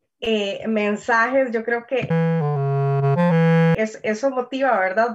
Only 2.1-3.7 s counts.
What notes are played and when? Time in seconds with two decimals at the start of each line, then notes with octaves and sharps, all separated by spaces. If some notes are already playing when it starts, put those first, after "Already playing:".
Already playing: E3
2.41 D3
2.56 C#3
3.01 C#3
3.16 F3
3.31 E3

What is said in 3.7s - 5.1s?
es, eso motiva, ¿verdad?